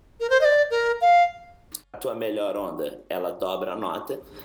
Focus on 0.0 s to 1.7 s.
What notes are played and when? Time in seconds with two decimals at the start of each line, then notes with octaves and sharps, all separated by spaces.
0.20 A#4
0.30 C5
0.41 D#5
0.45 D5
0.71 A#4
1.01 F5